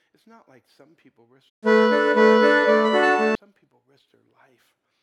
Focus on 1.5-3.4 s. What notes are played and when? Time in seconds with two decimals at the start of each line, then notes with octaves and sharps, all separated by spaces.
1.65 A3 B4
1.91 D4 A4
2.16 A3 B4
2.42 D4 A4
2.67 A3 D5
2.84 B5
2.93 D4 F#4 A4
3.02 A5
3.19 A3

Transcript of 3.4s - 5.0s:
Some people risk their life